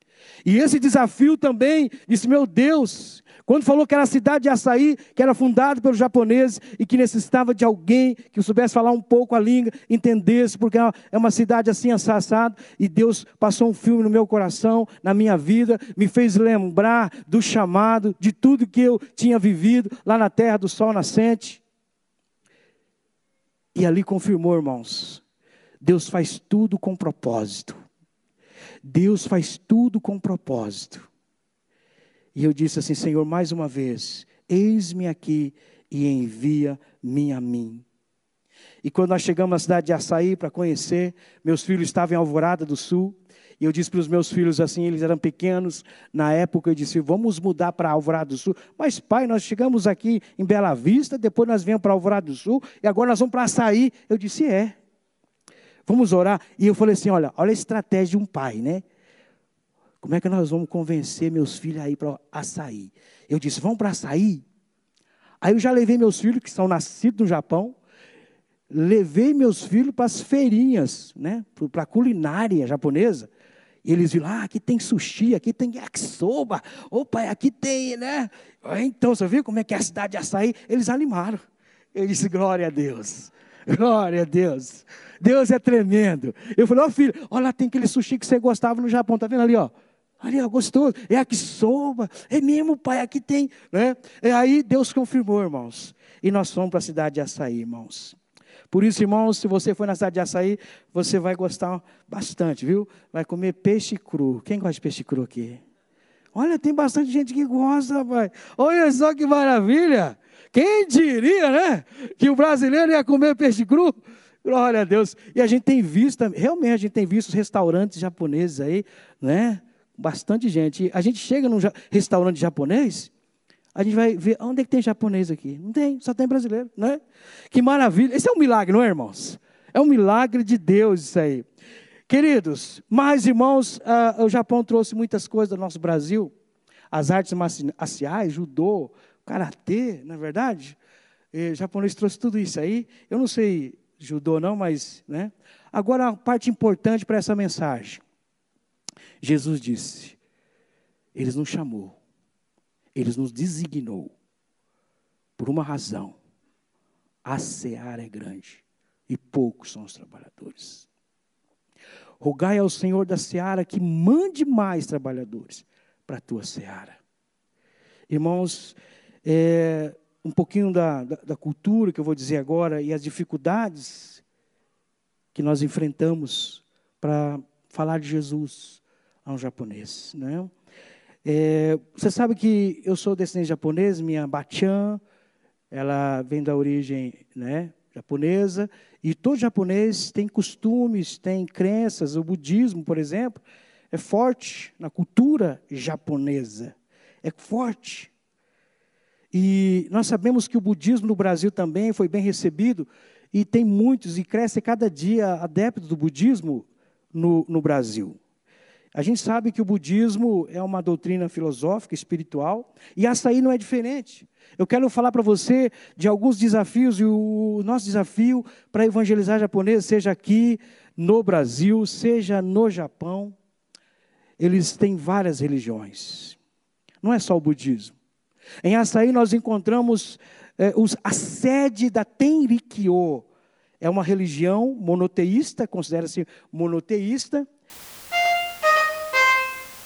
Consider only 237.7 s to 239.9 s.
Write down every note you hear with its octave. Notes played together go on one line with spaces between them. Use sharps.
F5
D#5
C5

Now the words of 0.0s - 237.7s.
E esse desafio também, disse, meu Deus, quando falou que era a cidade de Açaí, que era fundada pelos japoneses e que necessitava de alguém que soubesse falar um pouco a língua, entendesse, porque é uma cidade assim assassada, e Deus passou um filme no meu coração, na minha vida, me fez lembrar do chamado, de tudo que eu tinha vivido lá na terra do sol nascente. E ali confirmou, irmãos, Deus faz tudo com propósito. Deus faz tudo com propósito. E eu disse assim: Senhor, mais uma vez, eis-me aqui e envia-me a mim. E quando nós chegamos à cidade de Açaí para conhecer, meus filhos estavam em Alvorada do Sul. E eu disse para os meus filhos assim, eles eram pequenos na época, eu disse: vamos mudar para Alvorada do Sul. Mas, pai, nós chegamos aqui em Bela Vista, depois nós viemos para Alvorada do Sul, e agora nós vamos para Açaí. Eu disse: é. Vamos orar. E eu falei assim: olha, olha a estratégia de um pai, né? Como é que nós vamos convencer meus filhos a ir para açaí? Eu disse, vamos para açaí? Aí eu já levei meus filhos, que são nascidos no Japão, levei meus filhos para as feirinhas, né? para a culinária japonesa. E eles viram, ah, aqui tem sushi, aqui tem yakisoba, opa, aqui tem, né? Então, você viu como é que é a cidade de açaí? Eles animaram. Eu disse, glória a Deus. Glória a Deus. Deus é tremendo. Eu falei, ó oh, filho, olha lá tem aquele sushi que você gostava no Japão, tá vendo ali, ó? Ali, ó, gostoso. É aqui soba. É mesmo, pai, aqui tem. Né? E aí Deus confirmou, irmãos. E nós fomos para a cidade de Açaí, irmãos. Por isso, irmãos, se você for na cidade de Açaí, você vai gostar bastante, viu? Vai comer peixe cru. Quem gosta de peixe cru aqui? Olha, tem bastante gente que gosta, pai. Olha só que maravilha. Quem diria, né? Que o brasileiro ia comer peixe cru? Glória a Deus. E a gente tem visto, realmente a gente tem visto restaurantes japoneses aí, né? bastante gente. A gente chega num restaurante japonês, a gente vai ver onde é que tem japonês aqui. Não tem, só tem brasileiro, né? Que maravilha. Esse é um milagre, não é, irmãos? É um milagre de Deus isso aí. Queridos, mas irmãos, uh, o Japão trouxe muitas coisas do nosso Brasil. As artes marciais, judô, karatê, na é verdade. E, o japonês trouxe tudo isso aí. Eu não sei judô não, mas, né? Agora a parte importante para essa mensagem. Jesus disse: Ele nos chamou, Ele nos designou, por uma razão. A seara é grande e poucos são os trabalhadores. Rogai ao Senhor da seara que mande mais trabalhadores para a tua seara. Irmãos, é, um pouquinho da, da, da cultura que eu vou dizer agora e as dificuldades que nós enfrentamos para falar de Jesus a um japonês. Né? É, você sabe que eu sou descendente japonês, minha Bachan, ela vem da origem né, japonesa, e todo japonês tem costumes, tem crenças. O budismo, por exemplo, é forte na cultura japonesa. É forte. E nós sabemos que o budismo no Brasil também foi bem recebido, e tem muitos, e cresce cada dia adeptos do budismo no, no Brasil. A gente sabe que o budismo é uma doutrina filosófica, espiritual, e açaí não é diferente. Eu quero falar para você de alguns desafios, e o nosso desafio para evangelizar japonês, seja aqui no Brasil, seja no Japão, eles têm várias religiões. Não é só o budismo. Em açaí nós encontramos é, os, a sede da Tenrikyo. É uma religião monoteísta, considera-se monoteísta,